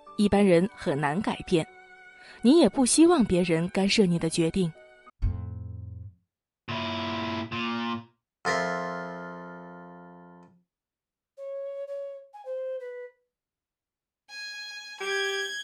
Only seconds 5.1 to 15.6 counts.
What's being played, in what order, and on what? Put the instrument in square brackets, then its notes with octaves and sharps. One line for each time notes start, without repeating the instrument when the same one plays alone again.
[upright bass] F2 A2
[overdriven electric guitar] A#2 E4
A#2
[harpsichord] F2 F4 A#4 E5
[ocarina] C#5
C#5
G#5
C5
B4
[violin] G#5
[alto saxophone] G4 [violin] G6 G#6